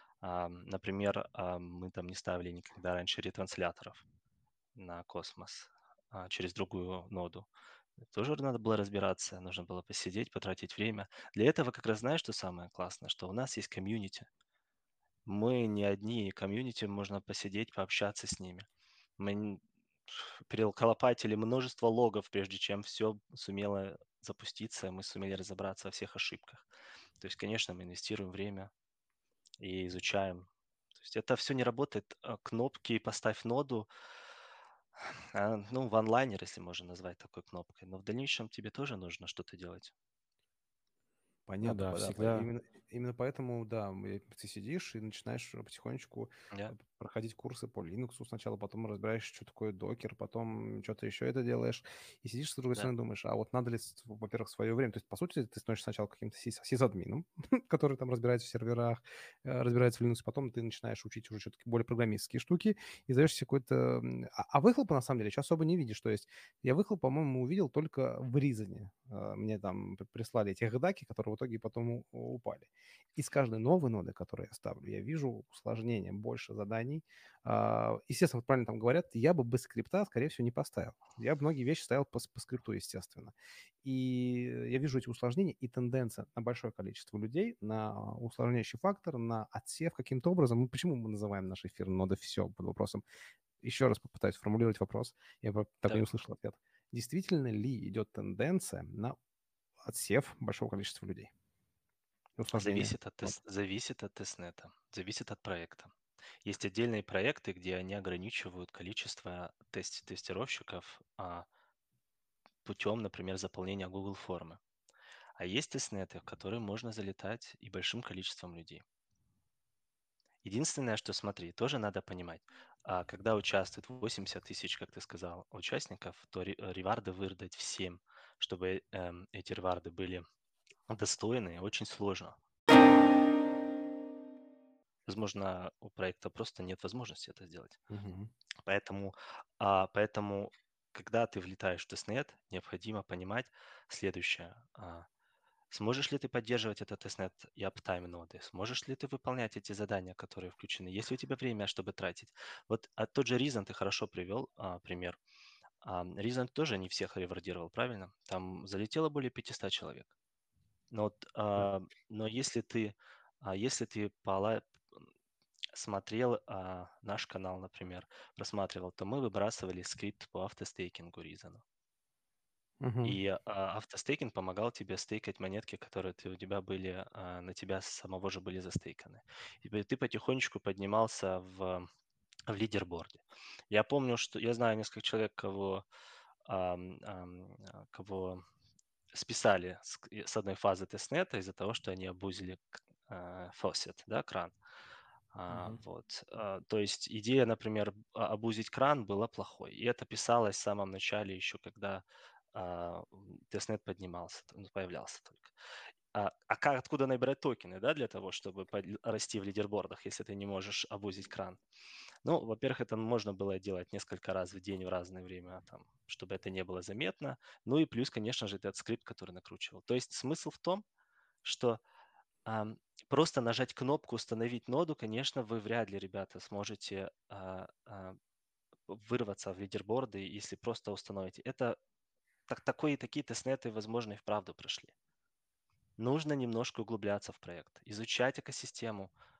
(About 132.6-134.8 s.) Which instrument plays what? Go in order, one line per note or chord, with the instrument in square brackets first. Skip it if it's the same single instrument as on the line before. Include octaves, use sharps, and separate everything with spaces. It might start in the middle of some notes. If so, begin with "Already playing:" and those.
[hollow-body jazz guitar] C4 D4 D#4 A#4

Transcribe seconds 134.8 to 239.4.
Возможно, у проекта просто нет возможности это сделать. Угу. Поэтому, а, поэтому, когда ты влетаешь в testnet, необходимо понимать следующее. А, сможешь ли ты поддерживать этот testnet и uptime ноды? Сможешь ли ты выполнять эти задания, которые включены? Есть ли у тебя время, чтобы тратить? Вот а тот же Reason ты хорошо привел а, пример. А, Reason тоже не всех ревардировал, правильно? Там залетело более 500 человек. Но, а, но если ты, а, если ты пола- смотрел а, наш канал, например, просматривал, то мы выбрасывали скрипт по автостейкингу Reason. Угу. И а, автостейкинг помогал тебе стейкать монетки, которые ты, у тебя были, а, на тебя самого же были застейканы. И ты потихонечку поднимался в, в лидерборде. Я помню, что я знаю несколько человек, кого, а, а, кого списали с, с одной фазы тестнета из-за того, что они обузили а, faucet, да, кран. Мгм. Вот. А, То есть идея, например, обузить кран была плохой. И это писалось в самом начале, еще когда testnet поднимался, ну, появлялся только. А, а как, откуда набирать токены, да, для того, чтобы расти в лидербордах, если ты не можешь обузить кран? Ну, во-первых, это можно было делать несколько раз в день в разное время, там, чтобы это не было заметно. Ну и плюс, конечно же, этот скрипт, который накручивал. То есть смысл в том, что ам, просто нажать кнопку «Установить ноду», конечно, вы вряд ли, ребята, сможете а, а, вырваться в лидерборды, если просто установите. Это так, такой, такие тестнеты, возможно, и вправду прошли. Нужно немножко углубляться в проект, изучать экосистему.